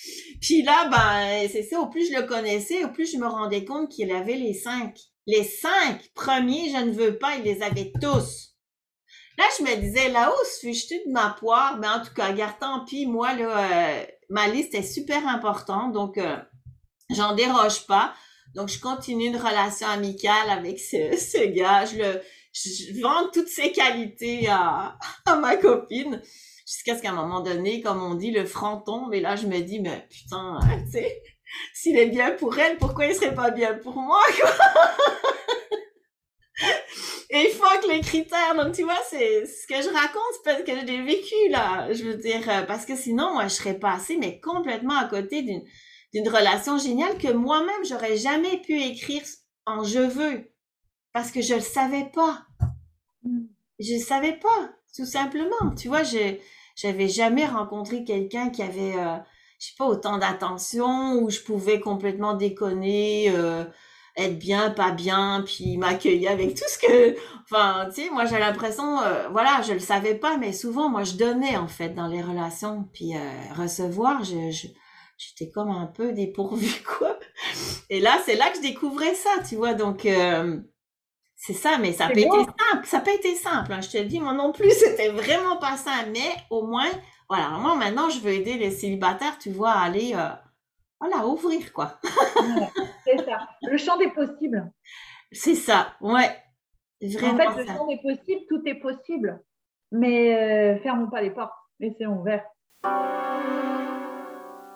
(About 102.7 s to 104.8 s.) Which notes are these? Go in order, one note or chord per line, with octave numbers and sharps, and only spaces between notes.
G3 C4 D4 F#4 C#5 D5